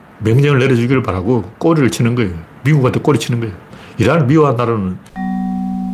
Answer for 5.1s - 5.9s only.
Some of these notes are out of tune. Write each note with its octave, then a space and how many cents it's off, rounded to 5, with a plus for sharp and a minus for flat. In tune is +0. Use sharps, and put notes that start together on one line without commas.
F#3 +40 B3 +0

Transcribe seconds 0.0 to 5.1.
명령을 내려주기를 바라고 꼬리를 치는 거예요. 미국한테 꼬리 치는 거예요. 이란을 미워한 나라는